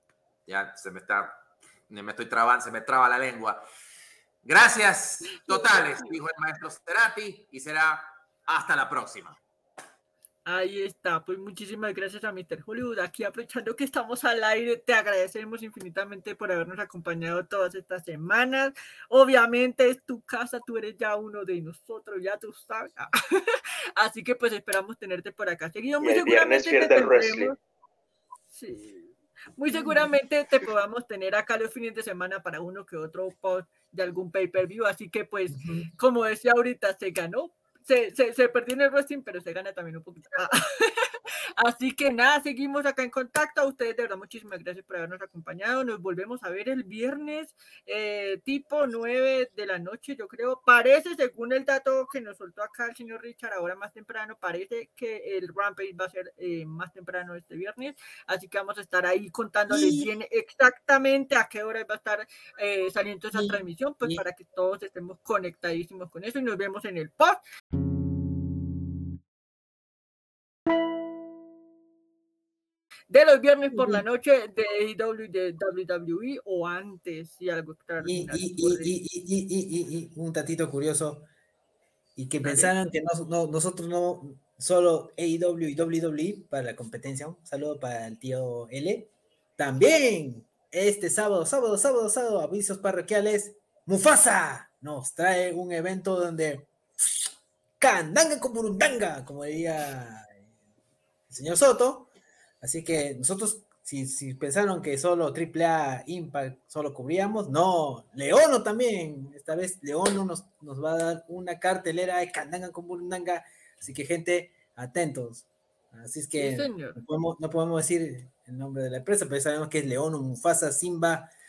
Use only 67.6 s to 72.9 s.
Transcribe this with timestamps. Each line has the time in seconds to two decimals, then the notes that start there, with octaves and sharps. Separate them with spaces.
67.73 F2 C#3
70.67 E4 B5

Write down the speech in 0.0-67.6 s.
Ya se me está, me estoy trabando, se me traba la lengua. Gracias totales, dijo el maestro Sterati, y será hasta la próxima. Ahí está, pues muchísimas gracias a Mr. Hollywood. Aquí aprovechando que estamos al aire, te agradecemos infinitamente por habernos acompañado todas estas semanas. Obviamente es tu casa, tú eres ya uno de nosotros, ya tú sabes. Así que pues esperamos tenerte por acá seguido. Muy seguramente te Sí. Muy seguramente te podamos tener acá los fines de semana para uno que otro post de algún pay-per-view. Así que pues, como decía ahorita, se ganó se, se, se, perdió en el wrestling, pero se gana también un poquito. Ah. Así que nada, seguimos acá en contacto. A ustedes, de verdad, muchísimas gracias por habernos acompañado. Nos volvemos a ver el viernes, eh, tipo 9 de la noche, yo creo. Parece, según el dato que nos soltó acá el señor Richard, ahora más temprano, parece que el Rampage va a ser eh, más temprano este viernes. Así que vamos a estar ahí contándoles bien exactamente a qué hora va a estar eh, saliendo esa transmisión, pues para que todos estemos conectadísimos con eso. Y nos vemos en el post